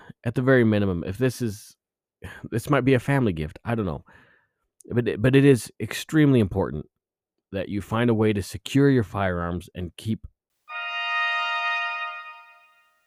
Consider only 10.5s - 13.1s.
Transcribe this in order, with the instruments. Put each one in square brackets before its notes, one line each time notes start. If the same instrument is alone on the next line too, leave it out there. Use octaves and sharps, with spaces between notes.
[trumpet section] D#5 F5 A#5 D#6